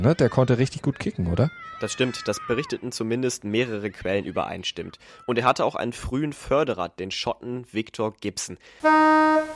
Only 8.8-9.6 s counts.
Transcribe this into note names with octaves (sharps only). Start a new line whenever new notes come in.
D#4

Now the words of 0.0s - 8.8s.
Ne? Der konnte richtig gut kicken, oder? Das stimmt, das berichteten zumindest mehrere Quellen übereinstimmt. Und er hatte auch einen frühen Förderer, den Schotten Victor Gibson.